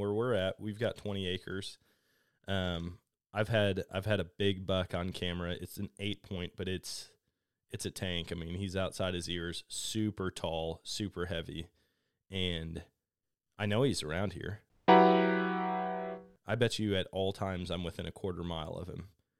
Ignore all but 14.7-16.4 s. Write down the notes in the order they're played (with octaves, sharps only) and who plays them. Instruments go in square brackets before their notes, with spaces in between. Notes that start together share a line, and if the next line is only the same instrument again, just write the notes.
[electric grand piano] F#3 E4 G4 B4 F#5 A#5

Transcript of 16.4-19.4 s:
I bet you at all times I'm within a quarter mile of him,